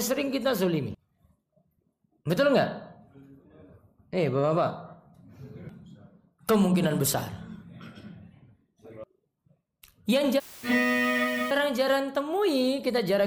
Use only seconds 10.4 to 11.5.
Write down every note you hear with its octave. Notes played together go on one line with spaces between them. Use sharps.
B3 D#5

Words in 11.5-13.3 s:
jarang-jarang temui, kita jarang